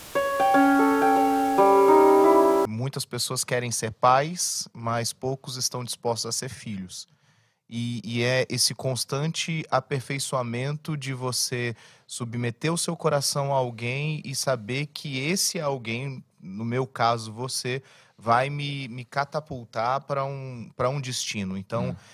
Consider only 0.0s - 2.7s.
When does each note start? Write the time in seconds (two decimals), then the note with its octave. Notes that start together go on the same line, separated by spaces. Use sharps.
0.15 C#5
0.40 G5
0.54 C#4
0.79 A4
1.02 G5
1.16 C#5
1.58 G3
1.88 D#4
2.24 E4